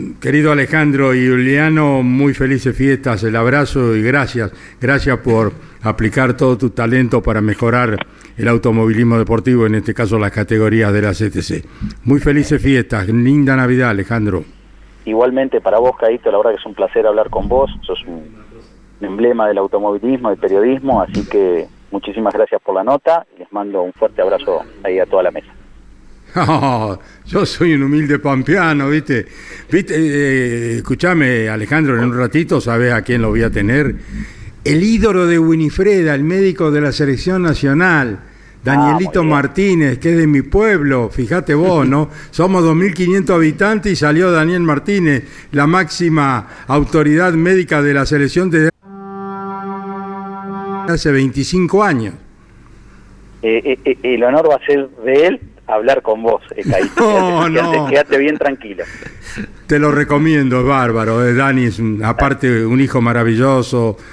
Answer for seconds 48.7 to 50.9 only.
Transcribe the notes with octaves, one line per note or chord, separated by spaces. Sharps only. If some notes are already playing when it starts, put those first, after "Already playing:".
G3
G3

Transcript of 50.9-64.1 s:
hace 25 años. Eh, eh, el honor va a ser de él hablar con vos, eh, Caíto. No, quédate, no. Quédate, bien tranquilo. Te lo recomiendo, es bárbaro. Eh, Dani es, un, aparte, un hijo maravilloso,